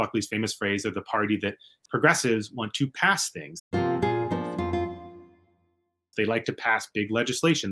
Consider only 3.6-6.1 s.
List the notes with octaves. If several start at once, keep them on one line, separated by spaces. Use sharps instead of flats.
C3 F3 A#3 F4
A#2 F4 G#4
F3 A#3 D4 D#4
F2 F4
F4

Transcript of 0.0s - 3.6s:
Buckley's famous phrase, they're the party that progressives want to pass things.